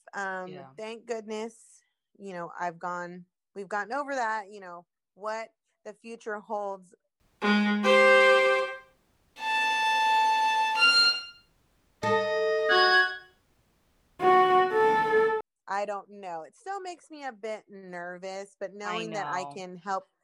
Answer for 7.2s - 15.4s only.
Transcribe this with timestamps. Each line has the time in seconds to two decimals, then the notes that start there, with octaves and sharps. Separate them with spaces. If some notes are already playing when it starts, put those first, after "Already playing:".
7.42 G#3
7.84 G4 C5
9.41 A5
10.77 F6
12.03 A4 D#5
12.69 F#4 F#5 G#6
14.21 F#4
14.73 A4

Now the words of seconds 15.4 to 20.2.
I don't know. It still makes me a bit nervous, but knowing I that I can help